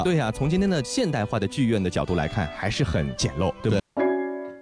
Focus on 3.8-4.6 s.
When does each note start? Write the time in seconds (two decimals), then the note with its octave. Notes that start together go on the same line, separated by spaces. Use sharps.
3.97 C#4 E4 F#4 D5 G#6 C7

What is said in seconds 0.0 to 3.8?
对呀、从今天的现代化的剧院的角度来看，还是很简陋，对不对？